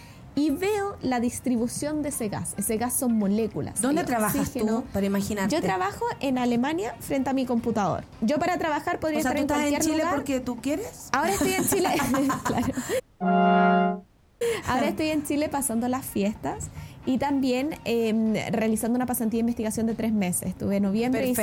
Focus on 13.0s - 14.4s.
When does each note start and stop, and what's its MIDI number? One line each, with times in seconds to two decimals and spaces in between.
13.22 13.94 54
13.22 13.94 56
13.22 13.94 77